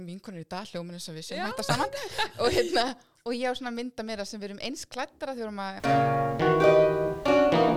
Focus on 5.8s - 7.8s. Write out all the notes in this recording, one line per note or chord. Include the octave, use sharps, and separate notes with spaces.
A#2 C#3 A#3
D#3 E3 F#4
G4 B4 D#5
C#4 D4 F#4
E3 A#3 D#4 F#4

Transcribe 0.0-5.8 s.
vinkonur í dag hljóminn eins og við séum Já. þetta saman. Og hérna, og ég á svona mynda mér að sem við erum eins klættara þegar við vorum að